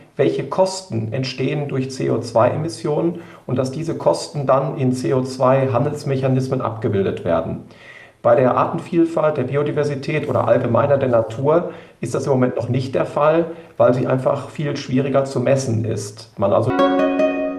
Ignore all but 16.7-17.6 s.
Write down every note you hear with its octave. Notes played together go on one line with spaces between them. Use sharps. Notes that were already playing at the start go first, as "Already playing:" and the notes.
Already playing: C#4 F#4 B4
C#5
D#5
D#5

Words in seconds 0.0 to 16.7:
welche Kosten entstehen durch CO2-Emissionen und dass diese Kosten dann in CO2-Handelsmechanismen abgebildet werden. Bei der Artenvielfalt, der Biodiversität oder allgemeiner der Natur ist das im Moment noch nicht der Fall, weil sie einfach viel schwieriger zu messen ist. Man also